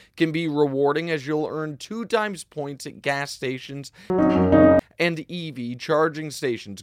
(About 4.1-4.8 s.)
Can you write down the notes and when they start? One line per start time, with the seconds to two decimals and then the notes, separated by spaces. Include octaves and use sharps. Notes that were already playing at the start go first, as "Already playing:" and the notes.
Already playing: F#3
4.18 C#4 D#4
4.35 F#2
4.52 C#3 D#4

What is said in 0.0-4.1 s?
can be rewarding as you'll earn two times points at gas stations